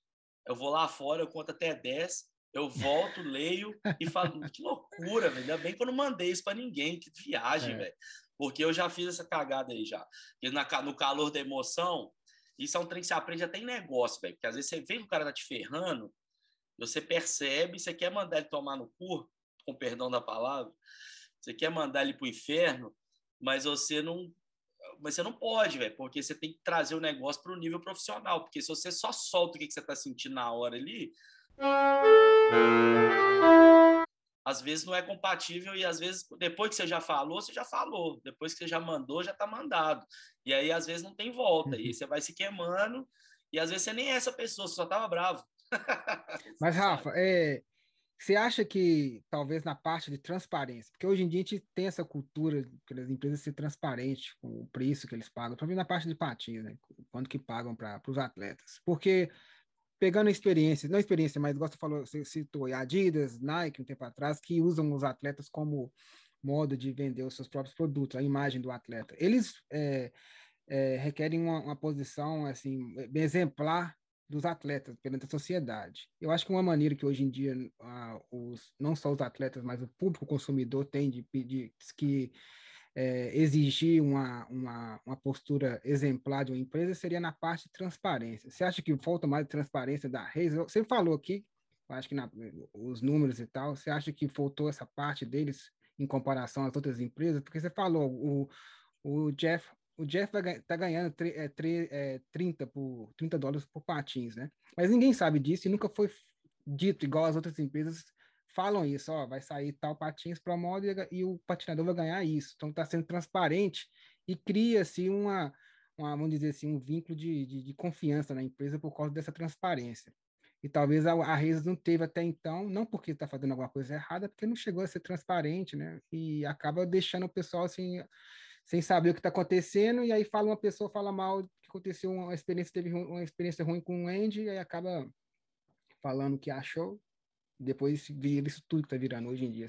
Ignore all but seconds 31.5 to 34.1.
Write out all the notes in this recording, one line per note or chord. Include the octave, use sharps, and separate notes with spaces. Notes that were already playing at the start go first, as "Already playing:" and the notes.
C#4
A4
A#2
A4
G4
E4